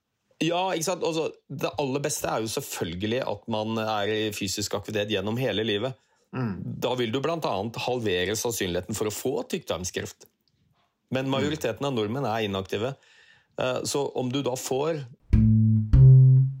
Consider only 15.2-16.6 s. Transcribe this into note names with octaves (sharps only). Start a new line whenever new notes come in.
A2
C3